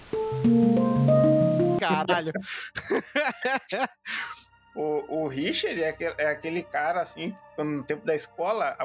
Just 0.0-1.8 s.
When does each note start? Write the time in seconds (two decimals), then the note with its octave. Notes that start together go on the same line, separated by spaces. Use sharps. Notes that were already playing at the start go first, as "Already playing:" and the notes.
0.13 A4
0.32 C3
0.44 A#3
0.63 G#3
0.77 C5
0.96 C#3
1.08 D#5
1.24 D#4
1.41 F3
1.60 F4